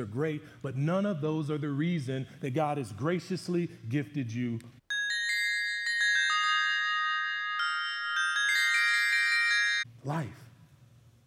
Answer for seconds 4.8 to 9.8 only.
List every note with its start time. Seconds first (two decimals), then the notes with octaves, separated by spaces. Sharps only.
4.90 G#6
5.10 A#6
5.29 C7
5.86 A#6
6.01 G#6
6.15 G6
6.30 D#6
6.44 D#6
7.59 F6
8.16 G6
8.36 G#6
8.49 C7
8.55 A#6
8.74 A#6 D7
8.94 C7
9.13 A#6 D7
9.32 A#6 D7
9.51 G#6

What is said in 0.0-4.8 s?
are great, but none of those are the reason that God has graciously gifted you